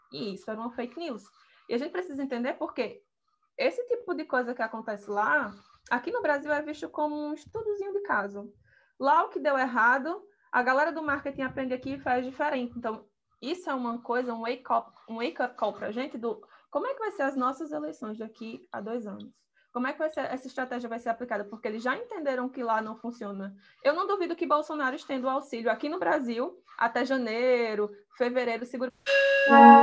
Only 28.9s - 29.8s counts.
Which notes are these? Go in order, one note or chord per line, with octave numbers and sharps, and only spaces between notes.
C#5
A#3 C#4